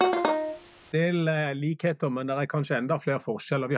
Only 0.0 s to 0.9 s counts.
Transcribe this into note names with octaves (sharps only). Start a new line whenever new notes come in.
F#4
F4
D#4